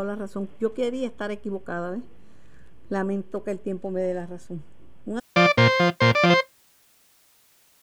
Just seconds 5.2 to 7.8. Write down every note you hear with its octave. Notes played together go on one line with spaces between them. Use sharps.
F3 D5
A#2 C5
F3
A#2 C5
D5
F3
C5